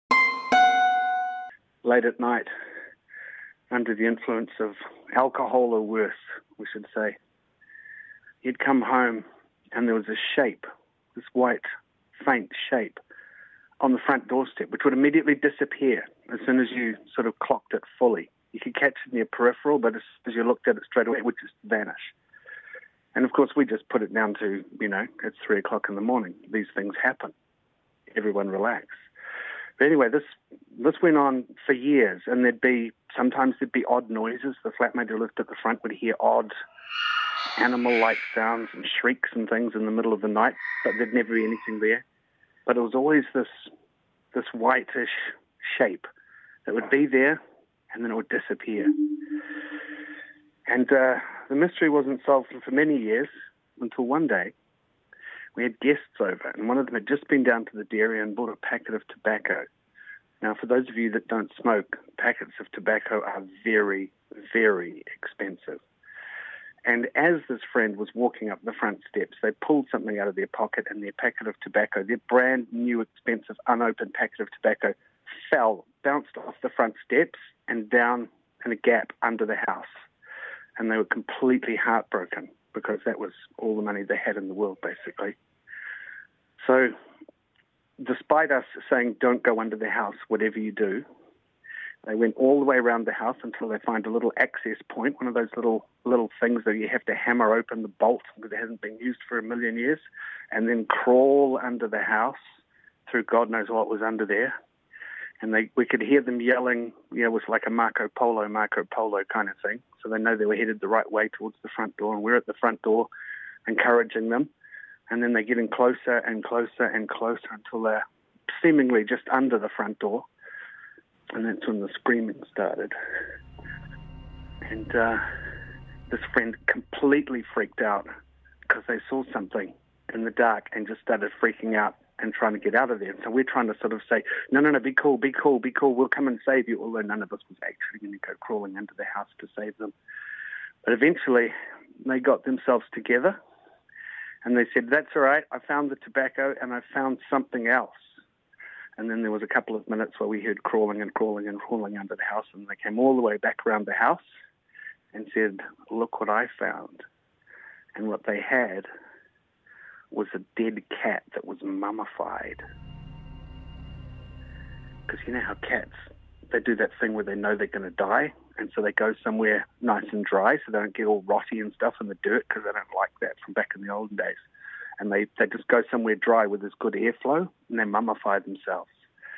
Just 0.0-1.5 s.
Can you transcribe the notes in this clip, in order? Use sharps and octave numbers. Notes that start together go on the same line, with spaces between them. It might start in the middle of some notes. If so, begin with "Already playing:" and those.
C6
F#5